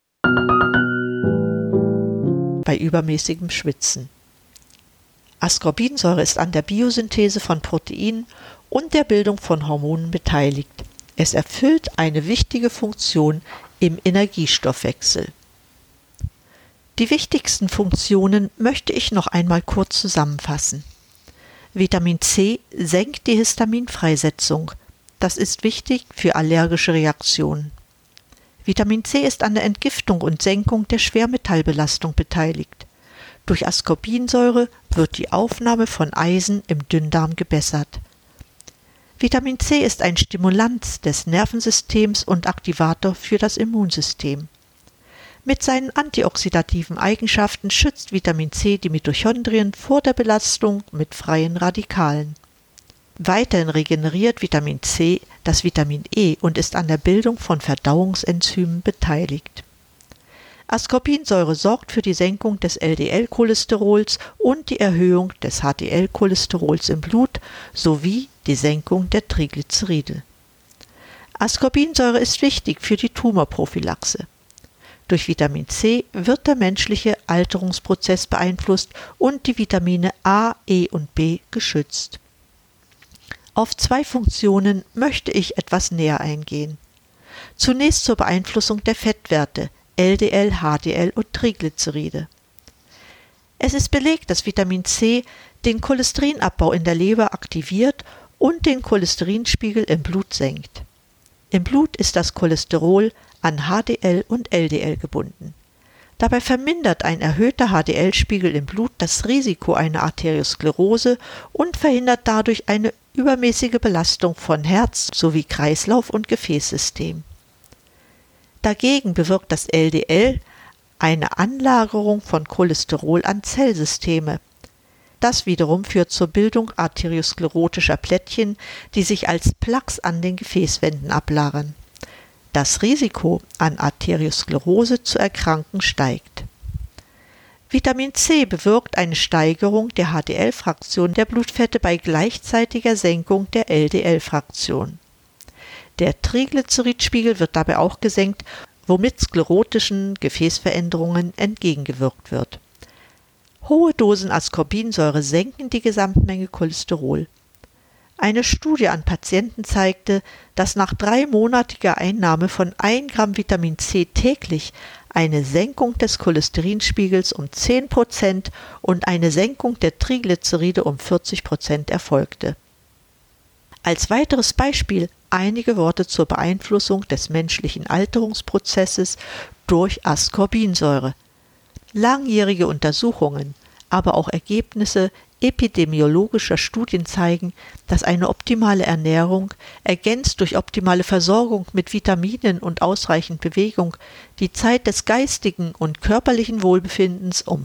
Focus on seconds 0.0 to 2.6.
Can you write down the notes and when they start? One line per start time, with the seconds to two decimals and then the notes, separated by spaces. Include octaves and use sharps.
0.24 B2 F#3 F6
0.37 F6
0.49 D#6
0.61 F6
0.74 B2 F#3 F#6
1.23 A2 E3 G3
1.73 A2 E3 G3
2.23 C#3 F3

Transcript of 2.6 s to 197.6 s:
bei übermäßigem Schwitzen. Ascorbinsäure ist an der Biosynthese von Proteinen und der Bildung von Hormonen beteiligt. Es erfüllt eine wichtige Funktion im Energiestoffwechsel. Die wichtigsten Funktionen möchte ich noch einmal kurz zusammenfassen. Vitamin C senkt die Histaminfreisetzung. Das ist wichtig für allergische Reaktionen. Vitamin C ist an der Entgiftung und Senkung der Schwermetallbelastung beteiligt. Durch Ascorbinsäure wird die Aufnahme von Eisen im Dünndarm gebessert. Vitamin C ist ein Stimulant des Nervensystems und Aktivator für das Immunsystem. Mit seinen antioxidativen Eigenschaften schützt Vitamin C die Mitochondrien vor der Belastung mit freien Radikalen. Weiterhin regeneriert Vitamin C das Vitamin E und ist an der Bildung von Verdauungsenzymen beteiligt. Ascorbinsäure sorgt für die Senkung des LDL-Cholesterols und die Erhöhung des HDL-Cholesterols im Blut sowie die Senkung der Triglyceride. Ascorbinsäure ist wichtig für die Tumorprophylaxe. Durch Vitamin C wird der menschliche Alterungsprozess beeinflusst und die Vitamine A, E und B geschützt. Auf zwei Funktionen möchte ich etwas näher eingehen. Zunächst zur Beeinflussung der Fettwerte, LDL, HDL und Triglyceride. Es ist belegt, dass Vitamin C den Cholesterinabbau in der Leber aktiviert und den Cholesterinspiegel im Blut senkt. Im Blut ist das Cholesterol an HDL und LDL gebunden. Dabei vermindert ein erhöhter HDL-Spiegel im Blut das Risiko einer Arteriosklerose und verhindert dadurch eine übermäßige Belastung von Herz sowie Kreislauf und Gefäßsystem. Dagegen bewirkt das LDL eine Anlagerung von Cholesterol an Zellsysteme. Das wiederum führt zur Bildung arteriosklerotischer Plättchen, die sich als Plaques an den Gefäßwänden ablagern. Das Risiko, an Arteriosklerose zu erkranken, steigt. Vitamin C bewirkt eine Steigerung der HDL-Fraktion der Blutfette bei gleichzeitiger Senkung der LDL-Fraktion. Der Triglyceridspiegel wird dabei auch gesenkt, womit sklerotischen Gefäßveränderungen entgegengewirkt wird. Hohe Dosen Ascorbinsäure senken die Gesamtmenge Cholesterol. Eine Studie an Patienten zeigte, dass nach dreimonatiger Einnahme von 1 Gramm Vitamin C täglich eine Senkung des Cholesterinspiegels um 10 Prozent und eine Senkung der Triglyceride um 40 Prozent erfolgte. Als weiteres Beispiel einige Worte zur Beeinflussung des menschlichen Alterungsprozesses durch Ascorbinsäure. Langjährige Untersuchungen, aber auch Ergebnisse epidemiologischer Studien zeigen, dass eine optimale Ernährung, ergänzt durch optimale Versorgung mit Vitaminen und ausreichend Bewegung, die Zeit des geistigen und körperlichen Wohlbefindens um